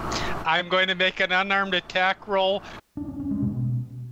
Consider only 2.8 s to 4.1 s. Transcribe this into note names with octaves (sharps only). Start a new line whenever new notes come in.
D4
C#4
C#4
G#3
B2